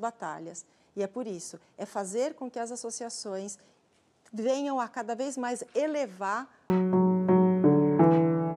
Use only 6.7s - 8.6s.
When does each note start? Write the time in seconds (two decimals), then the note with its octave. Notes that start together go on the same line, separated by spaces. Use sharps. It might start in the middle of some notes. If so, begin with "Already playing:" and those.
Already playing: F#3
6.93 F#3
7.28 F#3
7.64 D3
7.99 E3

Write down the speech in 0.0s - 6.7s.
batalhas. E é por isso, é fazer com que as associações venham a cada vez mais elevar